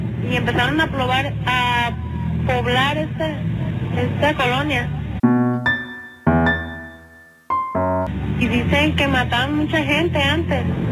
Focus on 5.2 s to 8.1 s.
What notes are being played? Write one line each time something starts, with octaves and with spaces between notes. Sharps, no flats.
B2
A6
E2
A6
C6
F#2